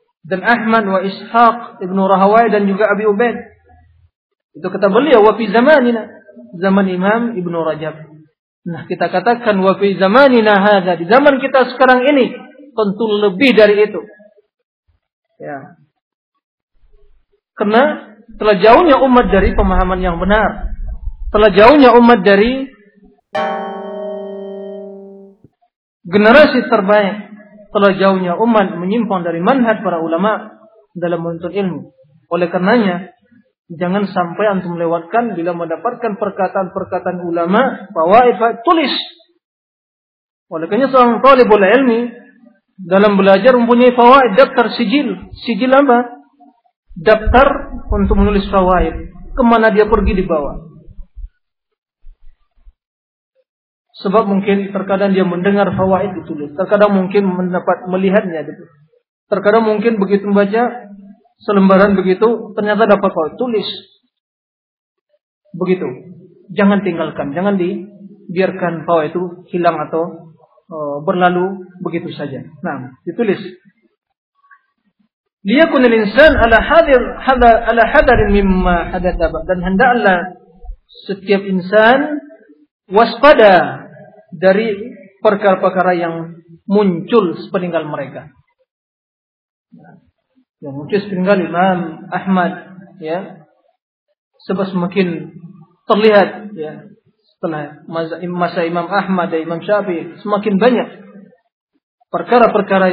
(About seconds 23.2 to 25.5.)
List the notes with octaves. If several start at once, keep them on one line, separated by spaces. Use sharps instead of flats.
F#3 G3 A3 D5 D#5 G5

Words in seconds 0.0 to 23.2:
dan Ahmad wa Ishaq Ibnu Rahawai dan juga Abi Ubaid. Itu kata beliau wa fi zamanina zaman Imam Ibnu Rajab. Nah, kita katakan wa fi zamanina hadza di zaman kita sekarang ini tentu lebih dari itu. Ya. Karena telah jauhnya umat dari pemahaman yang benar. Telah jauhnya umat dari